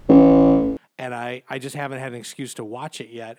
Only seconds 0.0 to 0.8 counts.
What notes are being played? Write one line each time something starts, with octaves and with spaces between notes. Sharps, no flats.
A1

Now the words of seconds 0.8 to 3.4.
and I, I just haven't had an excuse to watch it yet.